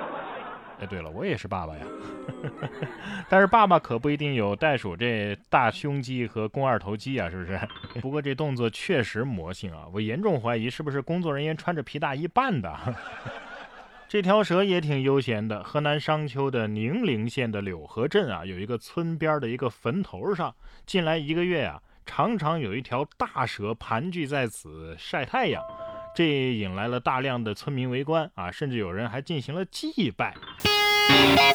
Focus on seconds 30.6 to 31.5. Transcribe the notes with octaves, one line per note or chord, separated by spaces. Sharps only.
G#4
C#3 G3
G#4 F5 G#5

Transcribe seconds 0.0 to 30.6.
哎，对了，我也是爸爸呀。但是爸爸可不一定有袋鼠这大胸肌和肱二头肌啊，是不是？不过这动作确实魔性啊，我严重怀疑是不是工作人员穿着皮大衣扮的。这条蛇也挺悠闲的。河南商丘的宁陵县的柳河镇啊，有一个村边的一个坟头上，近来一个月啊，常常有一条大蛇盘踞在此晒太阳，这引来了大量的村民围观啊，甚至有人还进行了祭拜。